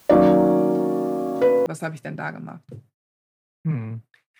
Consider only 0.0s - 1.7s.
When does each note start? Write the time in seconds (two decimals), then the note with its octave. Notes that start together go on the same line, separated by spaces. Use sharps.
0.09 D#3 F#3 A#3 C#4 D5
1.41 B4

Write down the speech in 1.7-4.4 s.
was habe ich denn da gemacht? Hm.